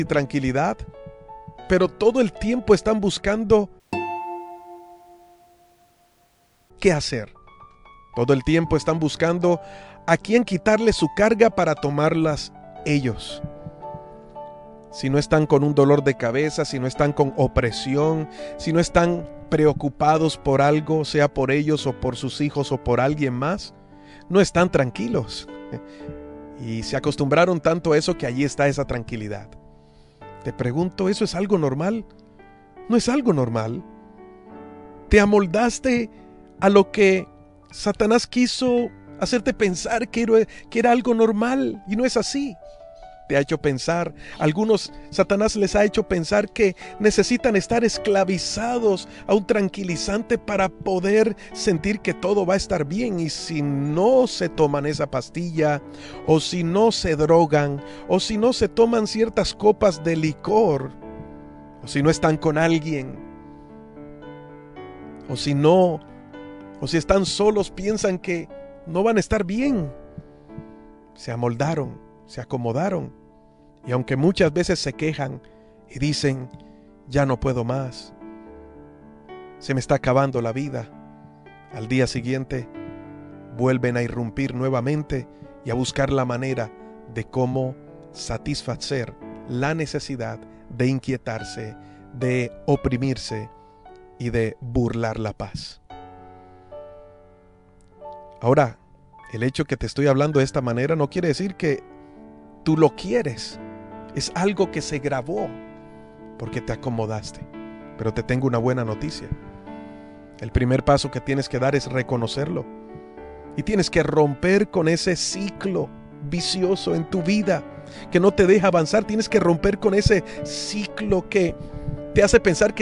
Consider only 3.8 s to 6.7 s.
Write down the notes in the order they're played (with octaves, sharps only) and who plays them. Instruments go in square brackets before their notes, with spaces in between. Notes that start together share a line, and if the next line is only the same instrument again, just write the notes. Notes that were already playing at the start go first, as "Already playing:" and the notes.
[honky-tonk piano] F4 [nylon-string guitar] A5